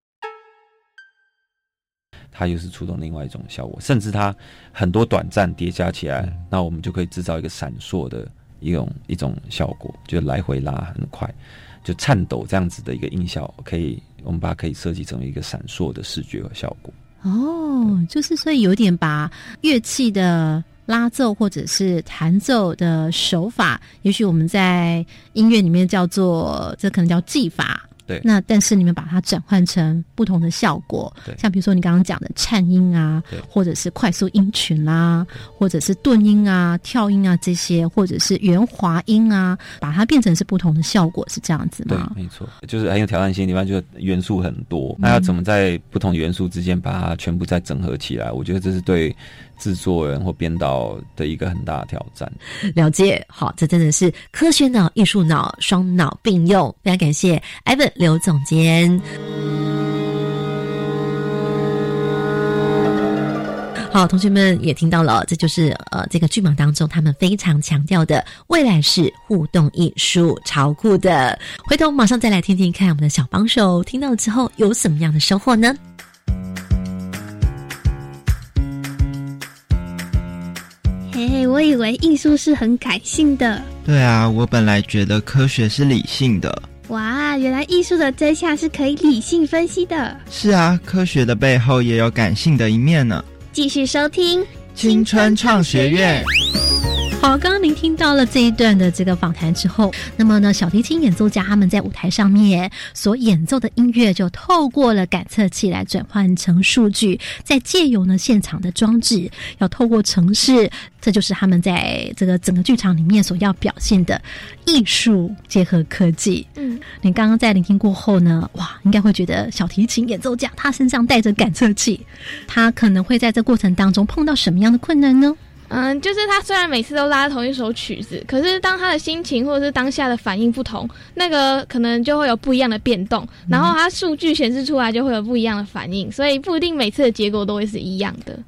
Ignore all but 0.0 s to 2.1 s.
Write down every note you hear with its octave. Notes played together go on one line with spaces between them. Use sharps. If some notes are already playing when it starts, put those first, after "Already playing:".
A4 G#5 A#5
G6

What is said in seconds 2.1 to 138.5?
它又是触动另外一种效果，甚至它很多短暂叠加起来，那我们就可以制造一个闪烁的一种一种效果，就来回拉很快，就颤抖这样子的一个音效，可以我们把它可以设计成为一个闪烁的视觉和效果。哦，就是所以有点把乐器的拉奏或者是弹奏的手法，也许我们在音乐里面叫做这可能叫技法。对，那但是你们把它转换成不同的效果，像比如说你刚刚讲的颤音啊，或者是快速音群啦，或者是顿音啊、跳音啊这些，或者是圆滑音啊，把它变成是不同的效果，是这样子吗？对，没错，就是很有挑战性的地方，就是元素很多，那要怎么在不同元素之间把它全部再整合起来？我觉得这是对。制作人或编导的一个很大的挑战。了解，好，这真的是科学脑、艺术脑双脑并用。非常感谢艾文刘总监。好，同学们也听到了，这就是呃，这个剧码当中他们非常强调的未来式互动艺术，超酷的。回头马上再来听听看，我们的小帮手听到了之后有什么样的收获呢？嘿，我以为艺术是很感性的。对啊，我本来觉得科学是理性的。哇，原来艺术的真相是可以理性分析的。是啊，科学的背后也有感性的一面呢。继续收听青春创学院。好，刚刚您听到了这一段的这个访谈之后，那么呢，小提琴演奏家他们在舞台上面所演奏的音乐，就透过了感测器来转换成数据，再借由呢现场的装置，要透过城市，这就是他们在这个整个剧场里面所要表现的艺术结合科技。嗯，你刚刚在聆听过后呢，哇，应该会觉得小提琴演奏家他身上带着感测器，他可能会在这过程当中碰到什么样的困难呢？嗯，就是他虽然每次都拉同一首曲子，可是当他的心情或者是当下的反应不同，那个可能就会有不一样的变动，然后他数据显示出来就会有不一样的反应，所以不一定每次的结果都会是一样的。